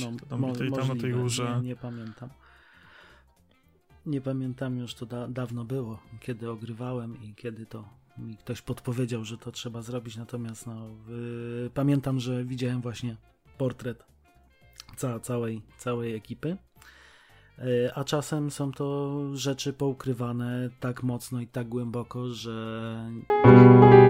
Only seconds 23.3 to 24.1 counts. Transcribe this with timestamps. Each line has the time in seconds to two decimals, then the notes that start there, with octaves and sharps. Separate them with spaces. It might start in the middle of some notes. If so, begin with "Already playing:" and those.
Already playing: G#4
23.44 B2 G3
23.82 G#4
23.92 G4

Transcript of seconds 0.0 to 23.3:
Aha, no, tam, mo- tam na tej górze. Nie, nie, pamiętam. Nie pamiętam już, to da, dawno było, kiedy ogrywałem i kiedy to mi ktoś podpowiedział, że to trzeba zrobić, natomiast no, y, pamiętam, że widziałem właśnie portret ca całej, całej ekipy. Y, a czasem są to rzeczy poukrywane tak mocno i tak głęboko, że